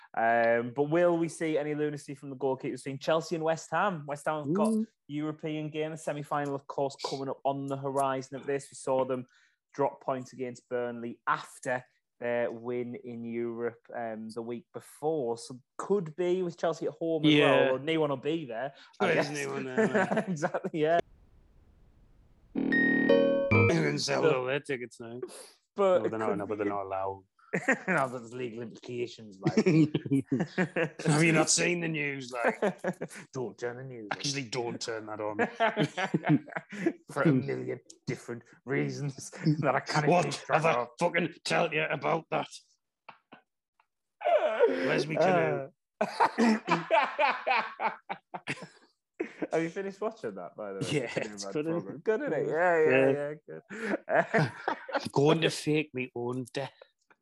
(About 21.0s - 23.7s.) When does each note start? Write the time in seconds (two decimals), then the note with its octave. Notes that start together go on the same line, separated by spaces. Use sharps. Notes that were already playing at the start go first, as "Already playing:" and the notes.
22.56 D#1
22.72 A#6
23.09 A#4 C#5
23.51 E2 G#2 A#4 D7